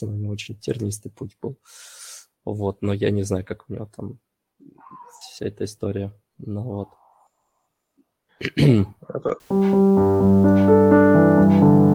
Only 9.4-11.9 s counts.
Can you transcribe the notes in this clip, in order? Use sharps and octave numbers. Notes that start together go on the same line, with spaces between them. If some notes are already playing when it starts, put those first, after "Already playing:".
G3
G3
G2
G2
D4
A4
D4
E3
G2
D3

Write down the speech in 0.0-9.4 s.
но у него очень тернистый путь был. Вот, но я не знаю, как у него там вся эта история. Ну вот. Это,